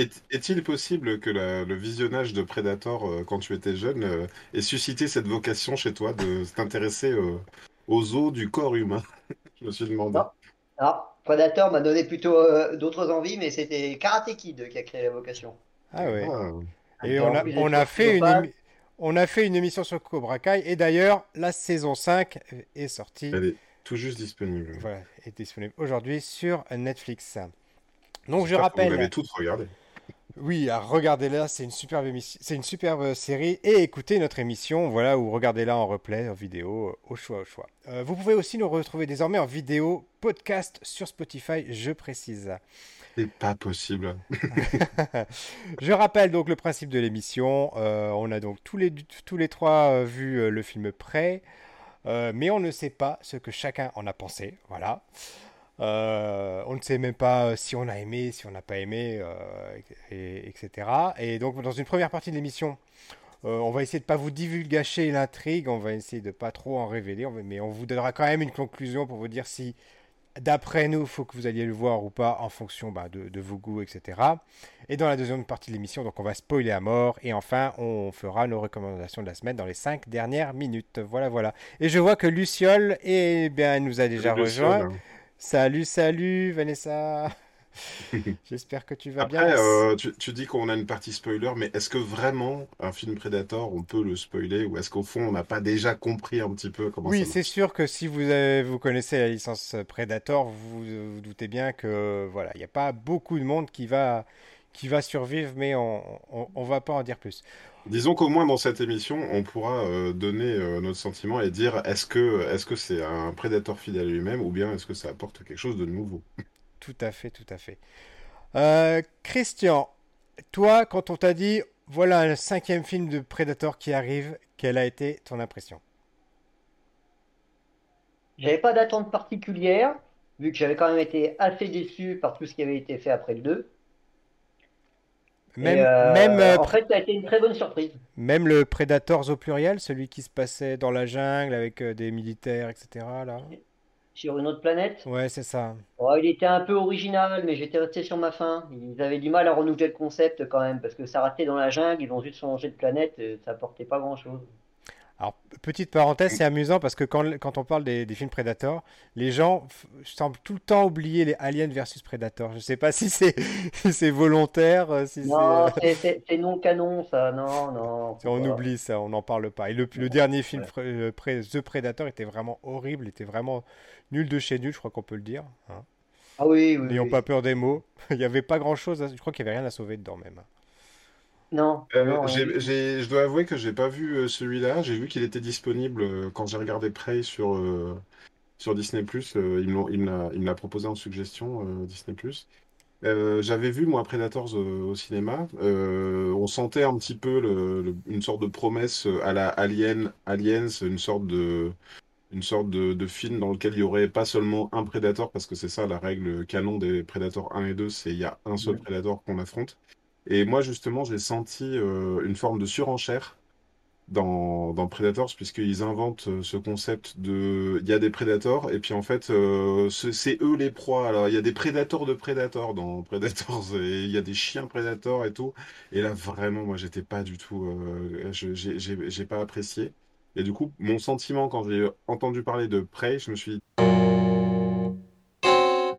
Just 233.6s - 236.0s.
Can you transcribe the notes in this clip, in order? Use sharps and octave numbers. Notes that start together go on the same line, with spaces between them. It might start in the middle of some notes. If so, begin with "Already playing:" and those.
F#2 A#2
C4 C#4 F#4 C5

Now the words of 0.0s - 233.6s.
est- est-il possible que la- le visionnage de Predator euh, quand tu étais jeune euh, ait suscité cette vocation chez toi de t'intéresser euh, aux os du corps humain? Je me suis demandé. Non. Alors, Predator m'a donné plutôt euh, d'autres envies, mais c'était Karate Kid qui a créé la vocation. Ah ouais. Ah, Et on a, on, fait une on a fait une émission sur Cobra Kai et d'ailleurs la saison 5 est sortie. elle est tout juste disponible. Voilà, est disponible aujourd'hui sur Netflix. Donc je rappelle. Vous l'avez toutes regardées. Oui, à regardez-la, c'est une superbe émission, c'est une superbe série et écoutez notre émission, voilà, ou regardez-la en replay, en vidéo, euh, au choix, au choix. Euh, vous pouvez aussi nous retrouver désormais en vidéo, podcast sur Spotify, je précise. C'est pas possible. Je rappelle donc le principe de l'émission. Euh, on a donc tous les, tous les trois euh, vu euh, le film Prêt, euh, mais on ne sait pas ce que chacun en a pensé. Voilà. Euh, on ne sait même pas euh, si on a aimé, si on n'a pas aimé, euh, et- etc. Et donc dans une première partie de l'émission, euh, on va essayer de pas vous divulgacher l'intrigue, on va essayer de pas trop en révéler, mais on vous donnera quand même une conclusion pour vous dire si D'après nous, il faut que vous alliez le voir ou pas en fonction bah, de, de vos goûts, etc. Et dans la deuxième partie de l'émission, donc on va spoiler à mort. Et enfin, on fera nos recommandations de la semaine dans les cinq dernières minutes. Voilà, voilà. Et je vois que Luciole eh bien, nous a déjà rejoint. hein. Salut, salut, Vanessa. J'espère que tu vas Après, bien. euh, tu, tu dis qu'on a une partie spoiler, mais est-ce que vraiment un film Predator, on peut le spoiler, ou est-ce qu'au fond, on n'a pas déjà compris un petit peu comment Oui, ça c'est sûr que si vous, avez- vous connaissez la licence Predator, vous vous doutez bien que voilà, il n'y a pas beaucoup de monde qui va qui va survivre, mais on, on, on va pas en dire plus. Disons qu'au moins dans cette émission, on pourra euh, donner euh, notre sentiment et dire est-ce que est-ce que c'est un Predator fidèle à lui-même, ou bien est-ce que ça apporte quelque chose de nouveau? Tout à fait, tout à fait. Euh, Christian, toi, quand on t'a dit voilà un cinquième film de Predator qui arrive, quelle a été ton impression? J'avais pas d'attente particulière, vu que j'avais quand même été assez déçu par tout ce qui avait été fait après le 2. Même, Et, euh, même, en fait, ça a été une très bonne surprise. même le Predators au pluriel, celui qui se passait dans la jungle avec euh, des militaires, etc. Là. Sur une autre planète. Ouais, c'est ça. Oh, il était un peu original, mais j'étais resté sur ma faim. Ils avaient du mal à renouveler le concept quand même, parce que ça ratait dans la jungle, ils ont juste changé de planète, ça apportait pas grand-chose. Alors, petite parenthèse, c'est amusant parce que quand, quand on parle des, des films Predator, les gens semblent tout le temps oublier les Aliens versus Predator. Je sais pas si c'est si c'est volontaire, euh, si Non, c'est... c'est non canon, ça. Non, non. On Voilà. oublie ça, on n'en parle pas. Et le, le dernier film, euh, The Predator, était vraiment horrible, était vraiment nul de chez nul, je crois qu'on peut le dire. hein. Ah oui, oui. N'ayons oui. pas peur des mots. Il n'y avait pas grand-chose, à- je crois qu'il n'y avait rien à sauver dedans même. Non, Euh, non, j'ai- j'ai- je dois avouer que j'ai pas vu euh, celui-là. J'ai vu qu'il était disponible euh, quand j'ai regardé Prey sur euh, sur Disney+. euh, il me l'ont- il me l'a il me l'a proposé en suggestion euh, Disney+. Euh, j'avais vu moi Predators au, au cinéma. Euh, on sentait un petit peu le, le- une sorte de promesse à la Alien, Aliens, une sorte de, une sorte de, de film dans lequel il y aurait pas seulement un Predator, parce que c'est ça la règle canon des Predators 1 et 2, c'est il y a un seul. Predator qu'on affronte. Et moi justement, j'ai senti euh, une forme de surenchère dans, dans Predators, puisqu'ils inventent euh, ce concept de... Il y a des Predators, et puis en fait, euh, c'est eux les proies. Alors, il y a des Predators de Predators dans Predators, et il y a des chiens Predators et tout. Et là, vraiment, moi, j'étais pas du tout... Euh, j'ai pas apprécié. Et du coup, mon sentiment, quand j'ai entendu parler de Prey, je me suis dit,